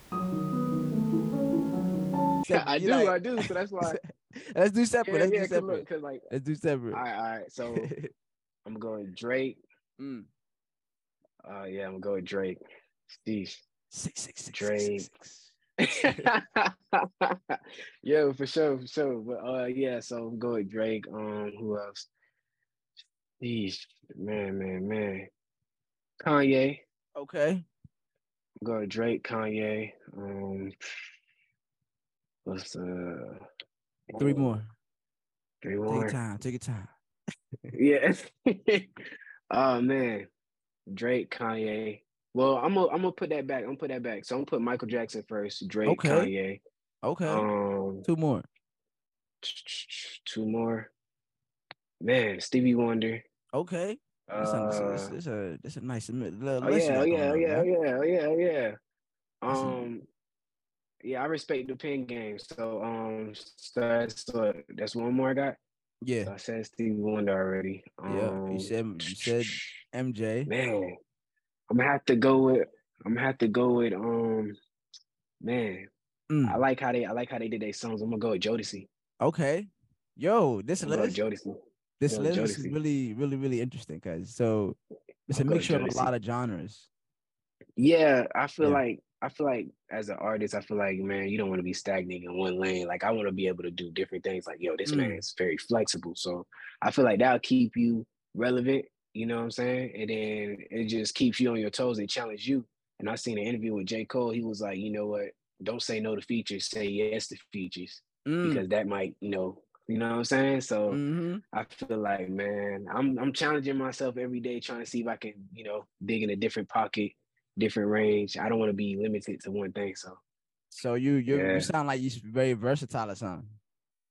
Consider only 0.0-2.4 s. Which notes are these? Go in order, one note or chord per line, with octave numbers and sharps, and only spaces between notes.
F#3 D#6
D#3
B3
D#3
A3
E3
C#4
E3
F#3
D#3
C#4 A5